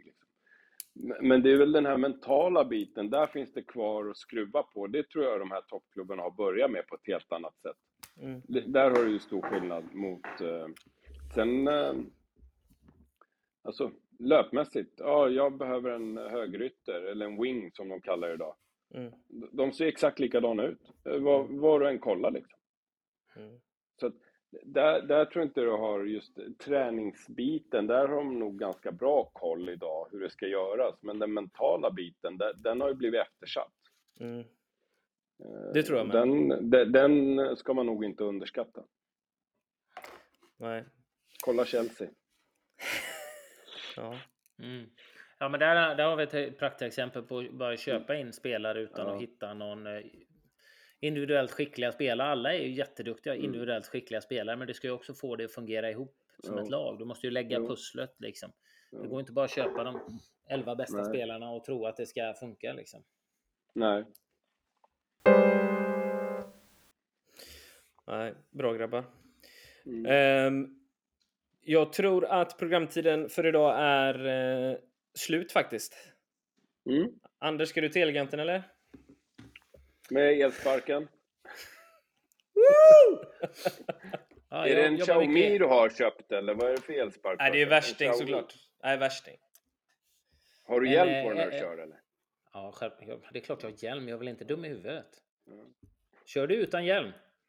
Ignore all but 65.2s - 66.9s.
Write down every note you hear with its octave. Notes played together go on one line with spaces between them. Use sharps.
G3 G#3 B4 C5 D5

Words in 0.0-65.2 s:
Liksom. Men det är väl den här mentala biten, där finns det kvar att skruva på. Det tror jag de här toppklubbarna har börjat med på ett helt annat sätt. Mm. Där har du ju stor skillnad mot... Eh, sen... Eh, alltså, löpmässigt, ja, jag behöver en högerytter, eller en wing som de kallar det idag. Mm. De ser exakt likadana ut, var, var du än kollar liksom. Mm. Så att, där, där tror jag inte du har just träningsbiten, där har de nog ganska bra koll idag hur det ska göras. Men den mentala biten, där, den har ju blivit eftersatt. Mm. Eh, det tror jag med. Den, den, den ska man nog inte underskatta. Nej. Kolla Chelsea. ja. Mm. Ja, men där, där har vi ett praktexempel på att bara köpa in spelare utan ja. att hitta någon eh, individuellt skickliga spelare. Alla är ju jätteduktiga mm. individuellt skickliga spelare, men det ska ju också få det att fungera ihop som jo. ett lag. Du måste ju lägga jo. pusslet liksom. Jo. Det går inte bara att köpa de elva bästa Nej. spelarna och tro att det ska funka liksom. Nej.